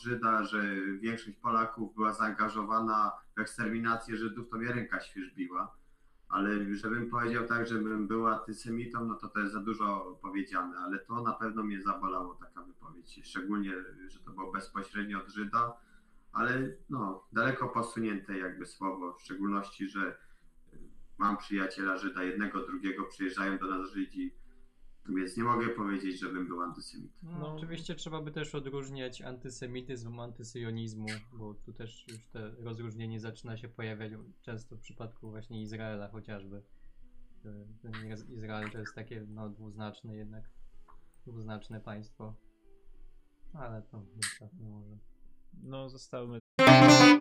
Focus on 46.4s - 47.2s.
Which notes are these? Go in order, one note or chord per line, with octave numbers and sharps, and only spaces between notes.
C4
C3 D4
C4
D4
B3